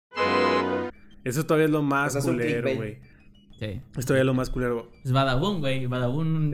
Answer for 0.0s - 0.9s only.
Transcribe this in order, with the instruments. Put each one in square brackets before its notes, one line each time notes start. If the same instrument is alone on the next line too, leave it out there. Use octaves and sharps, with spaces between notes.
[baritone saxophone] F#2 [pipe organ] G#3 C6 E6 [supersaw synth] B3 D#4 F4 [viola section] B4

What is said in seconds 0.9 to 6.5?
Eso todavía es lo más un culero, güey. Sí. Es todavía lo más culero. Es Badabun, güey. Badabun.